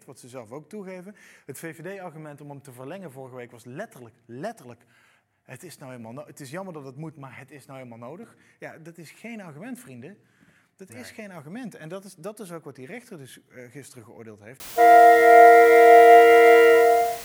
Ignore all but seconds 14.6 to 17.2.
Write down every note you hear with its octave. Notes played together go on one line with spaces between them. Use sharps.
E4 A#4 E5 F5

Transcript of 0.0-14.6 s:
Wat ze zelf ook toegeven. Het VVD-argument om hem te verlengen vorige week was letterlijk, letterlijk... Het is, nou helemaal no- het is jammer dat het moet, maar het is nou helemaal nodig. Ja, dat is geen argument, vrienden. Dat is geen argument. En dat is, dat is ook wat die rechter dus eh, gisteren geoordeeld heeft.